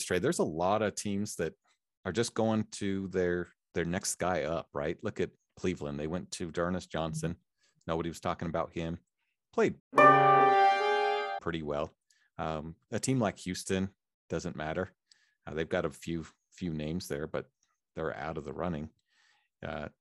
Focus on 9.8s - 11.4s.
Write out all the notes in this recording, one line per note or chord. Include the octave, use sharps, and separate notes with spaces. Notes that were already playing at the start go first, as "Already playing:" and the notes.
C#3 G4 D5
F5 G5
G#4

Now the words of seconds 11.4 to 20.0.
pretty well. Um, a team like Houston doesn't matter. Uh, they've got a few few names there, but they're out of the running. Uh,